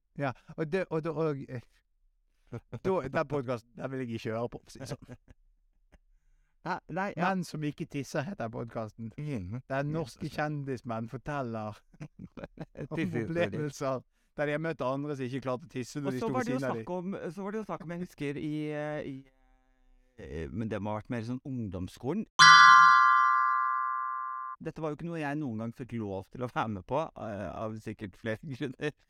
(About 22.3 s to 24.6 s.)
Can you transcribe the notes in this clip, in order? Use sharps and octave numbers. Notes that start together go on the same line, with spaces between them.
C6 D6 F6 F#6 G#6 B6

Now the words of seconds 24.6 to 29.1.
Dette var jo ikke noe jeg noen gang fikk lov til å være med på, eh, av sikkert flere grunner.